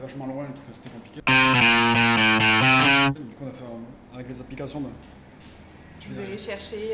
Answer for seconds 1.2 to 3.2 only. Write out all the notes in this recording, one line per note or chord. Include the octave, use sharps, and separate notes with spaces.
C3
B2
A#2
A#2
A2
A2
C3
D3
C#3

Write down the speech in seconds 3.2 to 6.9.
Donc, du coup, on a fait euh, avec les applications de. Tu Vous dire- cherché.